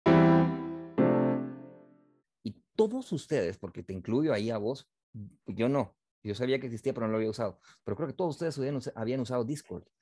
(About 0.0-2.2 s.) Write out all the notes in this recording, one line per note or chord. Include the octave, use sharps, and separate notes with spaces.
E2 E3 G3 C4 E4
C3 F3 A3 D4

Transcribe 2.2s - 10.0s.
Y todos ustedes, porque te incluyo ahí a vos, yo no. Yo sabía que existía, pero no lo había usado. Pero creo que todos ustedes habían, usa- habían usado Discord